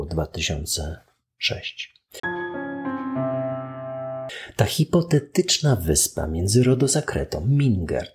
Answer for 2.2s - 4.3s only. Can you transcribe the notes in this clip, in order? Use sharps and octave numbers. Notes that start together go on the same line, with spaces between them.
F3 G#6
C#4
C4
C3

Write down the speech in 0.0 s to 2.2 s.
2006.